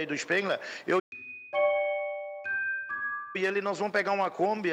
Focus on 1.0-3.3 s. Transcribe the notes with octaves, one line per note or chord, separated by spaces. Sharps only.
D#7
D5 G5 C#6 C#7 G7
G6 D#7
D6 G#6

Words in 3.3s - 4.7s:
e ele nós vamos pegar uma Kombi